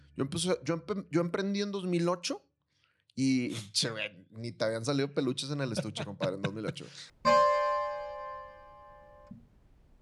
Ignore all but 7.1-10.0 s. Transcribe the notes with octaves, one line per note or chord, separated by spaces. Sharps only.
C5 D5 G#5 C6